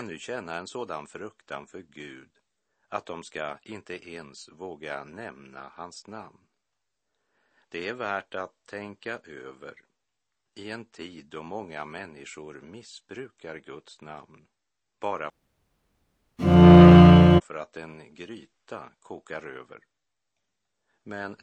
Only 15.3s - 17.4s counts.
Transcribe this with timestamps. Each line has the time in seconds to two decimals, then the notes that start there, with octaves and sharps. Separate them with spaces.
16.43 F2 D3 F3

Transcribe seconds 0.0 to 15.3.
nu känna en sådan fruktan för Gud att de ska inte ens våga nämna hans namn. Det är värt att tänka över i en tid då många människor missbrukar Guds namn bara